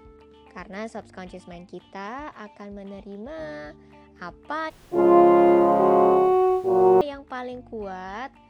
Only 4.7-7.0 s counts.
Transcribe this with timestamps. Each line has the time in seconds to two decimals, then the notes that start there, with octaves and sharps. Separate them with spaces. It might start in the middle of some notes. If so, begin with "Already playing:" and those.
4.93 C#3 F3 G#3 F4
5.80 F#4
6.66 A#2 F#3 F#4